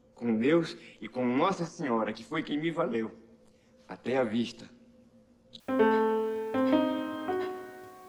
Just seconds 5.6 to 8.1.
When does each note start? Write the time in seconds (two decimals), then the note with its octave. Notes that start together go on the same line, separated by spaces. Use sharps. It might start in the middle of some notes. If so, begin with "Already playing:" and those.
5.68 C4
5.79 A3
6.54 C4
6.72 D#4
7.28 F#4